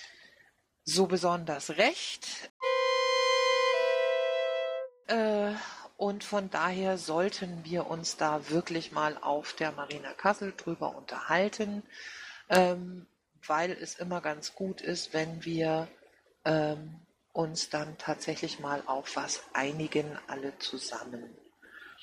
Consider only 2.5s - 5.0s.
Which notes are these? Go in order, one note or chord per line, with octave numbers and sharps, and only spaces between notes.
B4 C5 C6
E5